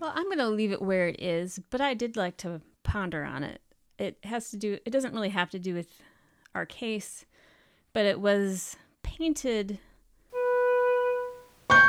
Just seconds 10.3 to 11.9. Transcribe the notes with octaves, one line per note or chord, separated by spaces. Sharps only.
B4
C#6 G6